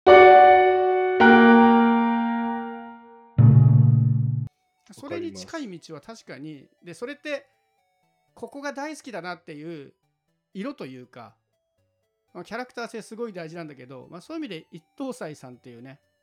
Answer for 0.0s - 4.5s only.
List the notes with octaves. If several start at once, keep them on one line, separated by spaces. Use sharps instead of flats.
F#4 D5 F#5
A#3 A#4 G5 F#6
A#2 C#3 A3